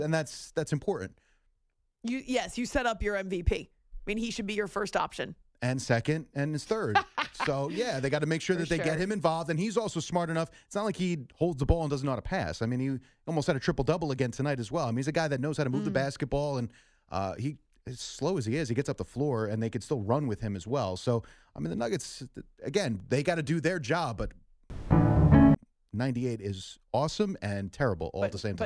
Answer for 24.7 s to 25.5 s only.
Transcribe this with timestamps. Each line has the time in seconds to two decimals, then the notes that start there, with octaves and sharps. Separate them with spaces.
24.91 A1 D3 E3
25.16 D#2
25.32 D3 A3 A#3 C#4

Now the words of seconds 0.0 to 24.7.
and that's that's important. You yes, you set up your MVP. I mean, he should be your first option. And second, and his third. So yeah, they got to make sure that they sure. get him involved. And he's also smart enough. It's not like he holds the ball and doesn't know how to pass. I mean, he almost had a triple double again tonight as well. I mean, he's a guy that knows how to move the Mm. basketball, and uh, he as slow as he is, he gets up the floor, and they could still run with him as well. So I mean, the Nuggets again, they got to do their job, but